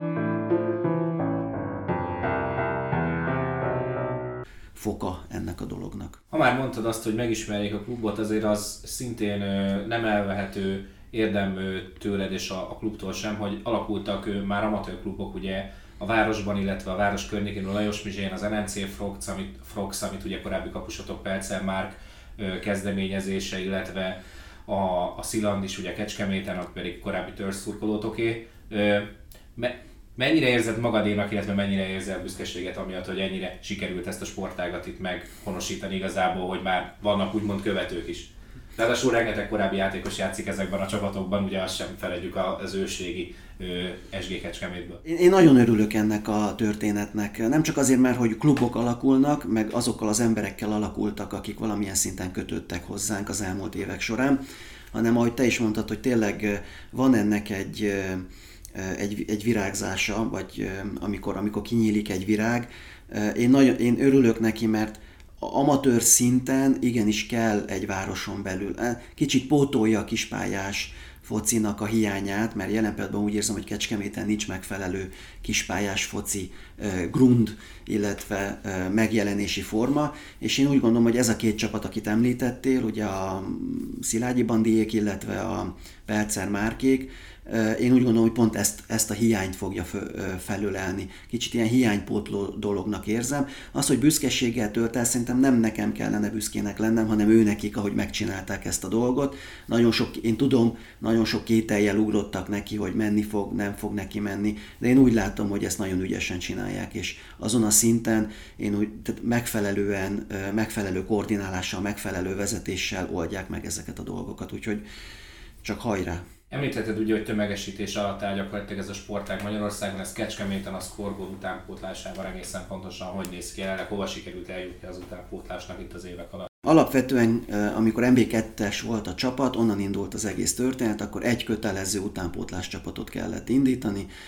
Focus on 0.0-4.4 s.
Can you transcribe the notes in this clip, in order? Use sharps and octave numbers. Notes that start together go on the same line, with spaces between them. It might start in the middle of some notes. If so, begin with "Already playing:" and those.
Already playing: E3 D4
A2
F3
E3
A1
G1
F2
C2
C2
E2
C3
B1
B1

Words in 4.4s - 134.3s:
foka ennek a dolognak. Ha már mondtad azt, hogy megismerjék a klubot, azért az szintén nem elvehető érdem tőled és a, a klubtól sem, hogy alakultak már amatőr klubok, ugye a városban, illetve a város környékén a Lajos Mizsén, az NNC Frox, amit, Frox, amit ugye korábbi kapusotok Pelcer Márk kezdeményezése, illetve a, a Sziland is, ugye Kecskeméten, ott pedig korábbi törzszurkolótoké. Me, mennyire érzed magadénak, illetve mennyire érzel büszkeséget amiatt, hogy ennyire sikerült ezt a sportágat itt meghonosítani igazából, hogy már vannak úgymond követők is? Ráadásul rengeteg korábbi játékos játszik ezekben a csapatokban, ugye azt sem felejtjük az ősrégi SG Kecskemétből. Én, én nagyon örülök ennek a történetnek. Nem csak azért, mert hogy klubok alakulnak, meg azokkal az emberekkel alakultak, akik valamilyen szinten kötődtek hozzánk az elmúlt évek során, hanem ahogy te is mondtad, hogy tényleg van ennek egy egy, egy virágzása, vagy amikor, amikor kinyílik egy virág. Én, nagyon, én örülök neki, mert amatőr szinten igenis kell egy városon belül. Kicsit pótolja a kispályás focinak a hiányát, mert jelen pillanatban úgy érzem, hogy Kecskeméten nincs megfelelő kispályás foci grund, illetve megjelenési forma, és én úgy gondolom, hogy ez a két csapat, akit említettél, ugye a Szilágyi Bandiék, illetve a Percer Márkék, én úgy gondolom, hogy pont ezt, ezt a hiányt fogja felölelni. Kicsit ilyen hiánypótló dolognak érzem. Az, hogy büszkeséggel tölt el, szerintem nem nekem kellene büszkének lennem, hanem ő nekik, ahogy megcsinálták ezt a dolgot. Nagyon sok, én tudom, nagyon sok kételjel ugrottak neki, hogy menni fog, nem fog neki menni, de én úgy látom, hogy ezt nagyon ügyesen csinálják, és azon a szinten én úgy tehát megfelelően, megfelelő koordinálással, megfelelő vezetéssel oldják meg ezeket a dolgokat, úgyhogy csak hajrá! Említetted ugye, hogy tömegesítés alatt áll gyakorlatilag ez a sportág Magyarországon, ez Kecskeméten a szkorgól utánpótlásában egészen pontosan hogy néz ki? Jelenleg, hova sikerült eljutni az utánpótlásnak itt az évek alatt? Alapvetően, amikor MB2-es volt a csapat, onnan indult az egész történet, akkor egy kötelező utánpótlás csapatot kellett indítani,